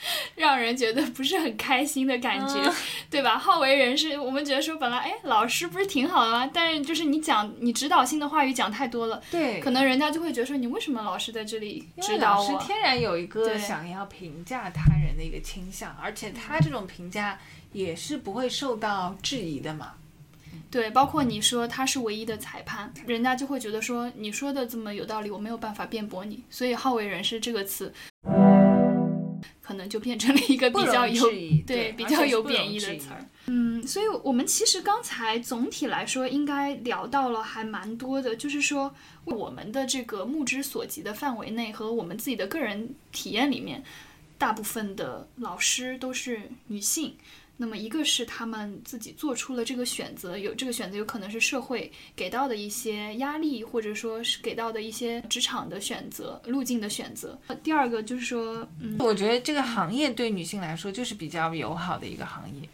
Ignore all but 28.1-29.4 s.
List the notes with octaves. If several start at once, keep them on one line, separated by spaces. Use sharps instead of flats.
E3 G3 B3